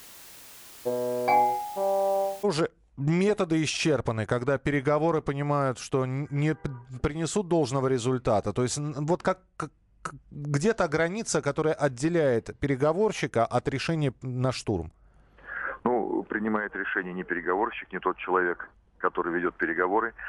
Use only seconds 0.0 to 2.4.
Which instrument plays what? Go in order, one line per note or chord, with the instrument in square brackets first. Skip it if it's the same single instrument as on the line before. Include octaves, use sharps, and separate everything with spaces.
[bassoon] B2
[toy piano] F#5 G#5
[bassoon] G3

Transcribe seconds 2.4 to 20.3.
уже методы исчерпаны, когда переговоры понимают, что не принесут должного результата. То есть вот как, где то граница, которая отделяет переговорщика от решения на штурм? Ну, принимает решение не переговорщик, не тот человек, который ведет переговоры,